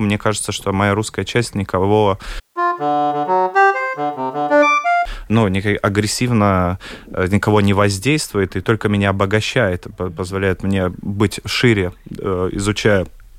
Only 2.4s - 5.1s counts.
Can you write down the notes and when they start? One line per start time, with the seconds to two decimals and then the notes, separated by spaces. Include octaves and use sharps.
2.57 F4
2.79 D3
3.12 D3
3.27 F#3
3.55 G4
3.75 C5
3.97 D3
4.15 C3
4.34 D3
4.50 D4
4.62 D6
4.85 F5